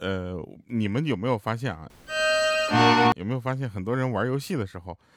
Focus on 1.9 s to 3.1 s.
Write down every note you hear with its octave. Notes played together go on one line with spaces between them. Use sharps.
D#5 F6 G6
A#2 D4 F#4 A#4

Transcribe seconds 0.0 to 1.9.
呃，你们有没有发现啊？